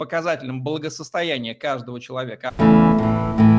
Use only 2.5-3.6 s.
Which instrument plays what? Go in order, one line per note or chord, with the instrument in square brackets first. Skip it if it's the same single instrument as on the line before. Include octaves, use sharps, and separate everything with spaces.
[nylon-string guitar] E2 C#3 E3 A3
A2 E3
A2 E3